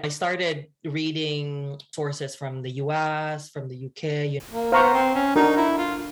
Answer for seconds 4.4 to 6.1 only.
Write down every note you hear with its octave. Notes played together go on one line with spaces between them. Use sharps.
A#3
B3 C5 F5 A#5 C#6
C4
C#4
D4 D#4 F#4 A#4
E4
F4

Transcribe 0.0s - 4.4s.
I started reading sources from the us from the uk you